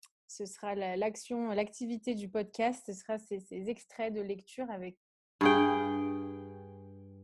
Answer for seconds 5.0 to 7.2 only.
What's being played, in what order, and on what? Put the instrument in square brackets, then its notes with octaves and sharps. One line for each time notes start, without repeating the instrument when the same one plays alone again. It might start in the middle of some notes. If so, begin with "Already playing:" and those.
[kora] G2 G#4 G5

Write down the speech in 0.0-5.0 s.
ce sera l'action, l'activité du podcast. Ce sera ces, extraits de lecture avec.